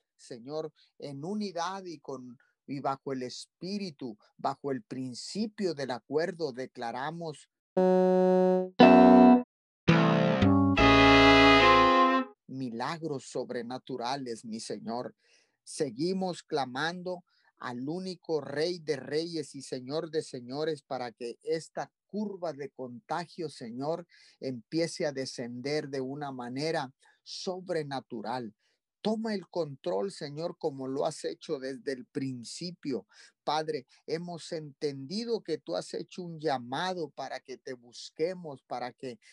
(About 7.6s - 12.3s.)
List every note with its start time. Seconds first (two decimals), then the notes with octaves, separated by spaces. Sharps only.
7.77 F#3
8.80 F#2 B3 E5
9.89 C2 E3 A3
10.42 G2 C#4
10.78 A1 C#4 G#4 B4 D#5 E5
11.60 C4 F4